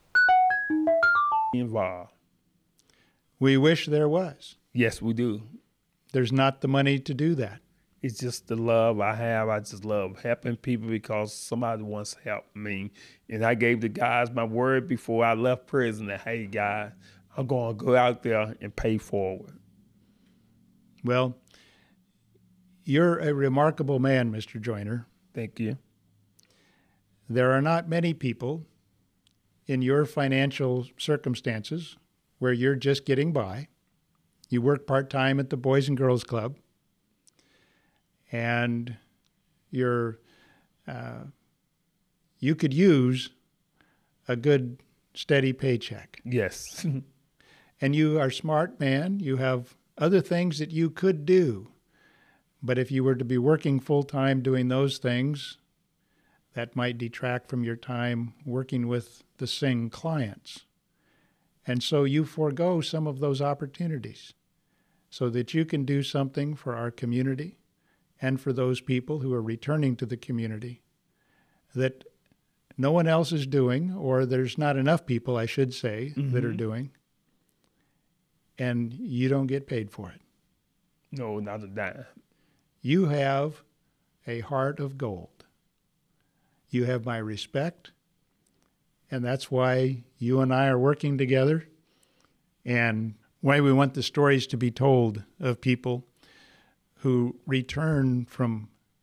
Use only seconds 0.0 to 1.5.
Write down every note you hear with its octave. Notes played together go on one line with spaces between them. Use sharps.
F#6
F#5
G#6
D#4
E5
F6
D6
A5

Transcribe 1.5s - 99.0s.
involved. We wish there was. Yes, we do. There's not the money to do that. It's just the love I have. I just love helping people because somebody once helped me. And I gave the guys my word before I left prison that, hey, guys, I'm going to go out there and pay forward. Well, you're a remarkable man, Mr. Joyner. Thank you. There are not many people in your financial circumstances where you're just getting by. You work part time at the Boys and Girls Club, and you're uh, you could use a good steady paycheck. Yes. and you are a smart man. You have other things that you could do. But if you were to be working full time doing those things, that might detract from your time working with the Sing clients. And so you forego some of those opportunities so that you can do something for our community and for those people who are returning to the community that no one else is doing, or there's not enough people, I should say, mm-hmm. that are mm-hmm. doing, and you don't get paid for it. No, not dime. You have a heart of gold. You have my respect, and that's why you and I are working together, and why we want the stories to be told of people who return from